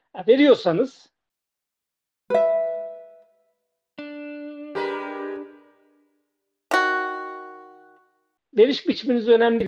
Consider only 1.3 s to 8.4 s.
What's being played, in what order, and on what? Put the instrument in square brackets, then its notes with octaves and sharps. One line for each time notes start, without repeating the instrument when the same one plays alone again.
[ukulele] B4 E5
[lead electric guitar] D4
[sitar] G#3 A#4 B4 [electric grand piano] G4
[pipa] D#3 F#4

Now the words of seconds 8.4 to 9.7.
veriş biçiminiz önemli.